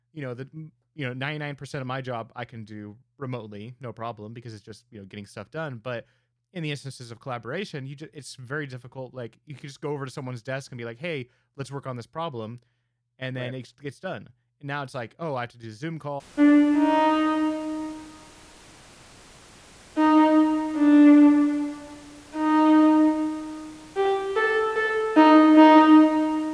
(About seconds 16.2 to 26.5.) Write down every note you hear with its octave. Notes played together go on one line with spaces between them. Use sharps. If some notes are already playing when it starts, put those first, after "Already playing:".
D4
D#4
D#4
D4
D#4
G4
A4
A4
D#4
D#4